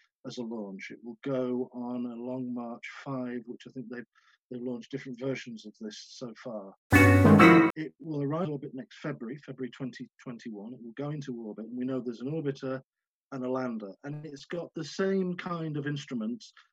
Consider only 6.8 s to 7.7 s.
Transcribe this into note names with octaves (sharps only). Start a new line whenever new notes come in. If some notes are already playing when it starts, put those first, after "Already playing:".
G2 B3 C#4 F#4
D#3 G#3 A3
D#3 F3 E4 F#4 E6 A#6 B6